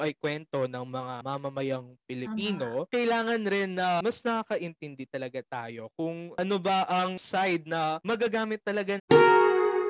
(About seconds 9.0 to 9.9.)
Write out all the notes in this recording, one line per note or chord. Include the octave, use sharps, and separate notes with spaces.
F#4 G#4 A#4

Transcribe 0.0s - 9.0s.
ay kwento ng mga mamamayang Pilipino, uh-huh. kailangan rin na mas nakakaintindi talaga tayo kung ano ba ang side na magagamit talaga